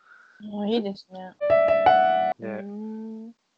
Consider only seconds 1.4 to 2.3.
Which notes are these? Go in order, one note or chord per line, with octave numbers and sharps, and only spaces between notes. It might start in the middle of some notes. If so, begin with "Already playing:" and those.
Already playing: D5
E5
E5
F#5